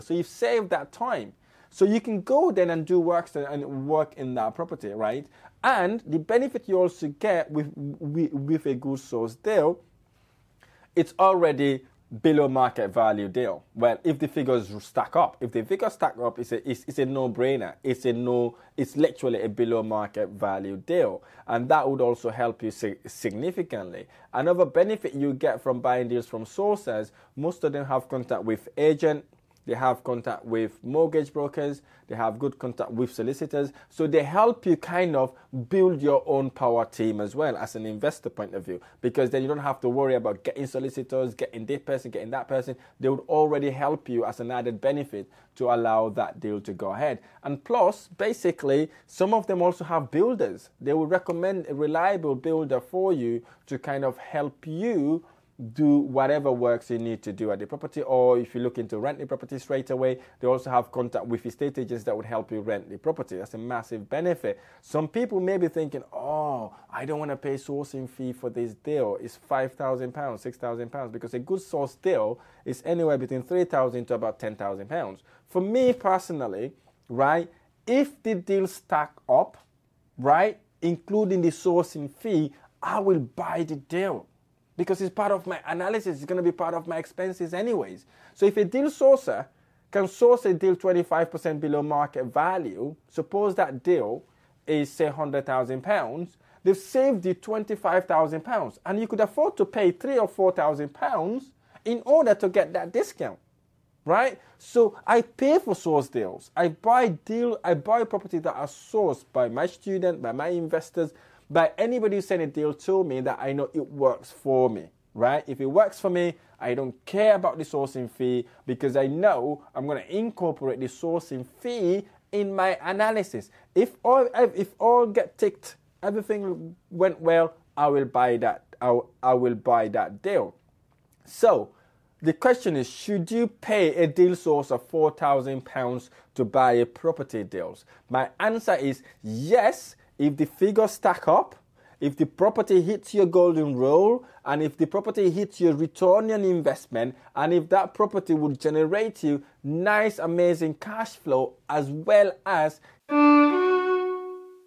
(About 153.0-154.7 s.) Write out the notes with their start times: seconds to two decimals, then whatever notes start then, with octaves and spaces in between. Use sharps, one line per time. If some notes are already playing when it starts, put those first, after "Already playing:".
153.11 D4
153.53 F#4